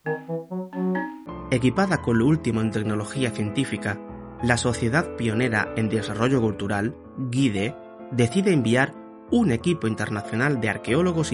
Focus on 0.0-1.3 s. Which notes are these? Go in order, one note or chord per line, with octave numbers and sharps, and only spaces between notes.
D#3 C4
E3
F#3
F#3 C#4
C4 D#4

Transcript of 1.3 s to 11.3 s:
Equipada con lo último en tecnología científica, la Sociedad Pionera en Desarrollo Cultural, GUIDE, decide enviar un equipo internacional de arqueólogos